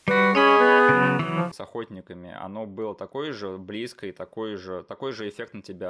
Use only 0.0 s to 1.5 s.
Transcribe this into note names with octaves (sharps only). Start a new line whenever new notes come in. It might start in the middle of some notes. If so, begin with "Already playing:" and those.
G3 F#4 B4
C#4 G#4 C#5 D#5 B5
B3
C#3 F#3
E3 F#3
F3